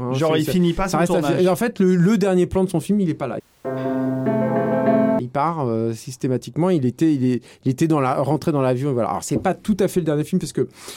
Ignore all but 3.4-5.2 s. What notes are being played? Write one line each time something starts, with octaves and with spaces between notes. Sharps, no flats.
C3 C4
C3
C3
C3 A3
C4
E3
A3
E3 C4
C3 A3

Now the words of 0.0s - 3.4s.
hein. Genre, il finit pas ça son reste à tournage. Et en fait, le, le dernier plan de son film, il est pas là.